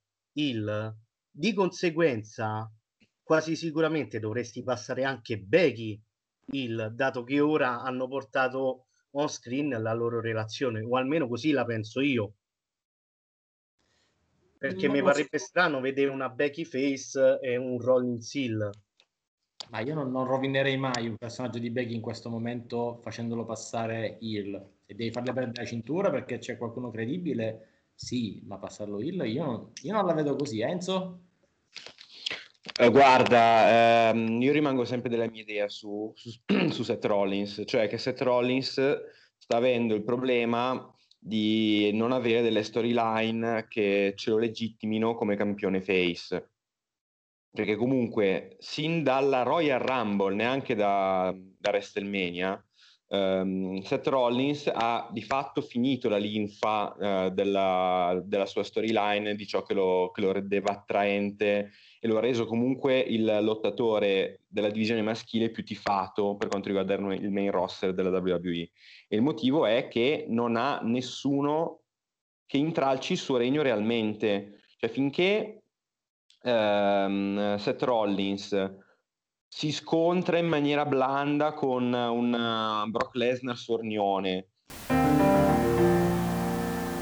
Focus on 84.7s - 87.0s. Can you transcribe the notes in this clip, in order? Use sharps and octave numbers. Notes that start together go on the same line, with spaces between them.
D#2 C4
D3
G3
D#2
A#1
A#2
F3